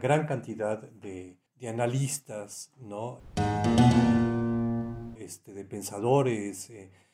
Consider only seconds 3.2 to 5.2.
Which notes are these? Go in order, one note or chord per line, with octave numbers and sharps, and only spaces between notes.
G#2
A#2
B2
A#2